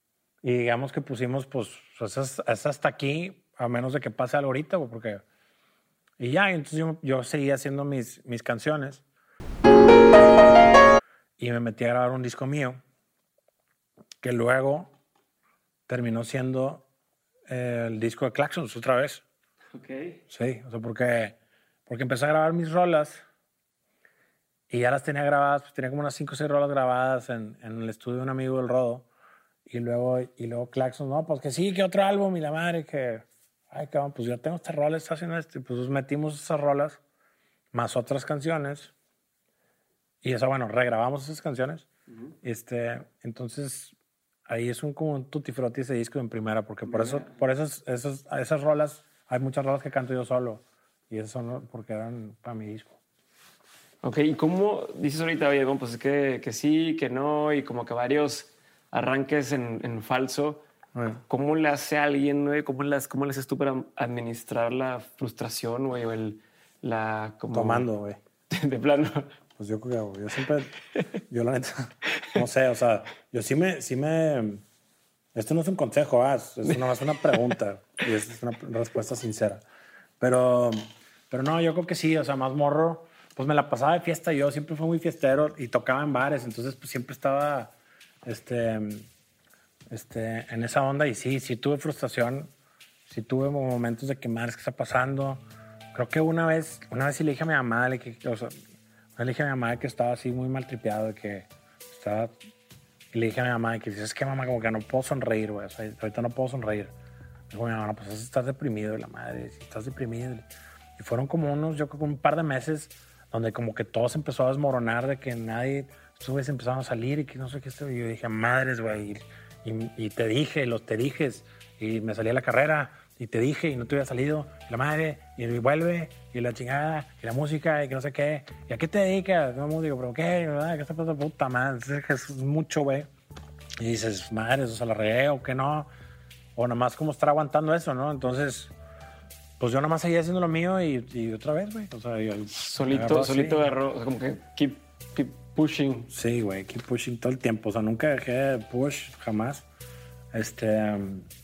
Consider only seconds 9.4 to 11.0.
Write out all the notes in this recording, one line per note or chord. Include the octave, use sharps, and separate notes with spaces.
A#2 F#3 C#4 G#4
A#4
D#5
D#5
F5
C#5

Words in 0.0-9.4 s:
y digamos que pusimos, pues, pues es, hasta aquí, a menos de que pase algo ahorita, porque... Y ya, entonces yo, yo seguía haciendo mis, mis canciones